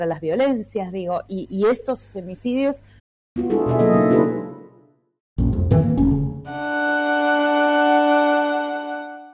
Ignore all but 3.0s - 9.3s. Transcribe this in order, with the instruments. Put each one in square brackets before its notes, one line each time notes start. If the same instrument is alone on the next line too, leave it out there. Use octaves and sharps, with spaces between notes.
[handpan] B3 F4 F#4
G#3 D4 E4 F4 G#4 A4
B2 B3 G#4 E5
F#3 A#3 A4 D#5
C#3 D#4
D4 F4 G4 A4 B4
[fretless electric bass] A#1 F#2
C2 F2
A2 D#3 E3 C4
A#3
F1 C#4
C#3
[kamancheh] D4 F#5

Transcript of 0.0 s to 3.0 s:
las violencias, digo, y, estos femicidios